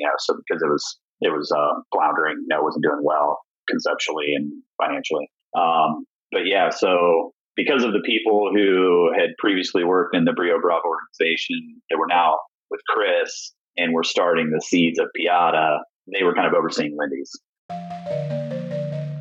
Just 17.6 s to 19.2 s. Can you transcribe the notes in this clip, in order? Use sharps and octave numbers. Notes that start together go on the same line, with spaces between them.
F3 F5
F3 F5
D5
D3 D#5
A#3 D5
F3 C5
D3 D5
D3 D#5